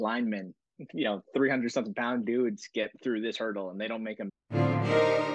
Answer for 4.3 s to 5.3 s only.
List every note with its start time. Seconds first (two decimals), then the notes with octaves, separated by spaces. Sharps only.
4.51 A2 D3 F3 B3 C4 F4
4.84 D4 D#4 G4 A#4 C5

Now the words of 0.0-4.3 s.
linemen, you know, 300 something pound dudes get through this hurdle, and they don't make them